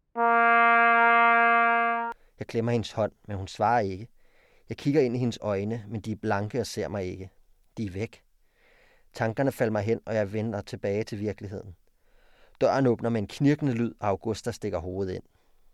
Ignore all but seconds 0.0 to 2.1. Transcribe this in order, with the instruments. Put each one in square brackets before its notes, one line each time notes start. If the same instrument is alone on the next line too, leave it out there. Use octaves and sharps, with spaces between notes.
[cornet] A#3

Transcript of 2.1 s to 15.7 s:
Jeg klemmer hendes hånd, men hun svarer ikke. Jeg kigger ind i hendes øjne, men de er blanke og ser mig ikke. De er væk. Tankerne falder mig hen, og jeg vender tilbage til virkeligheden. Døren åbner med en knirkende lyd, og Augusta stikker hovedet ind.